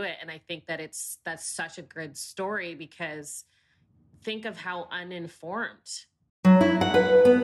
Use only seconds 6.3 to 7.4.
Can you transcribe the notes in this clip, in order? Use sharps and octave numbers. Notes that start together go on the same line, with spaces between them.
F#3
E4
F#5
B4
B3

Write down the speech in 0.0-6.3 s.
it, and I think that it's that's such a good story because think of how uninformed